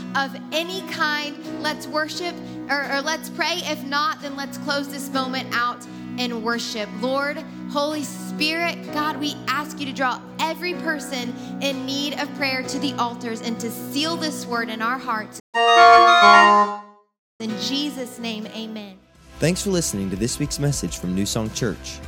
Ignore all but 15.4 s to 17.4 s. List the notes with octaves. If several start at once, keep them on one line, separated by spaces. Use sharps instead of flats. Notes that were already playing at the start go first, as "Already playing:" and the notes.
A#3 A#5
D#6
F4 C#6
C#6
F4
D#6
G#3 C#6
A#5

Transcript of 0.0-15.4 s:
of any kind, let's worship or, or let's pray. If not, then let's close this moment out in worship. Lord, Holy Spirit, God, we ask you to draw every person in need of prayer to the altars and to seal this word in our hearts.